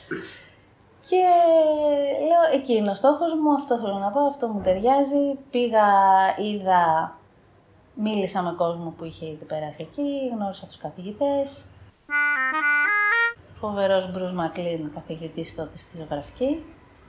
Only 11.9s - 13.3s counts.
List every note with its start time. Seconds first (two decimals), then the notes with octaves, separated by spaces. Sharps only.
12.11 D4
12.36 C4
12.52 D#4
12.61 D4
12.87 G#4
13.12 A#4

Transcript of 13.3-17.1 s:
Φοβερός Μπρουζ Μακλίν, καθηγητής τότε στη ζωγραφική.